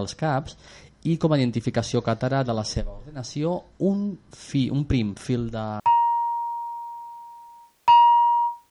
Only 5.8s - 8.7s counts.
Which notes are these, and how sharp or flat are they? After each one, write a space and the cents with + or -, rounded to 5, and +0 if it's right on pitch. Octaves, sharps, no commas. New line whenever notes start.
A#5 +15
A#5 +30